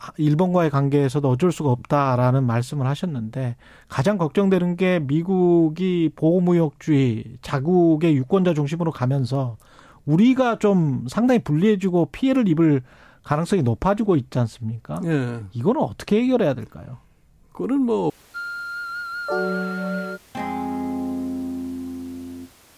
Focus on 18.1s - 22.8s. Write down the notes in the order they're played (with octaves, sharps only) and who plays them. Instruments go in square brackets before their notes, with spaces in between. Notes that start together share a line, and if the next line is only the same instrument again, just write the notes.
[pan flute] F6
[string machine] F#3 [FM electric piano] F#4 A4 D5
[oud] F2 G#3 C4